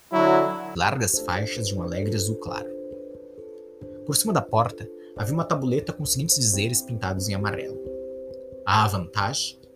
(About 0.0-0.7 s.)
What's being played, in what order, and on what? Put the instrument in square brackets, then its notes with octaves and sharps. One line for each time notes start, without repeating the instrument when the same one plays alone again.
[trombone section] D3 F#3 [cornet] E4